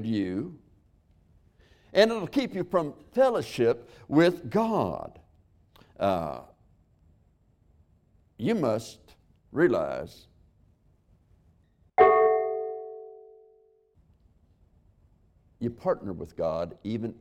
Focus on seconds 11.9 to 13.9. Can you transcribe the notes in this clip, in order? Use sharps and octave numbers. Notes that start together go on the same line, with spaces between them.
G4 A4 E5 F#5